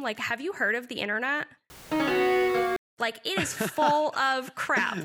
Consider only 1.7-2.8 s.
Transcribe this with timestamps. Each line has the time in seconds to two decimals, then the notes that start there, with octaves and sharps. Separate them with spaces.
1.91 D#4
2.00 C#4
2.07 B3 F#4
2.54 A#3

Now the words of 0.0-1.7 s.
Like have you heard of the internet?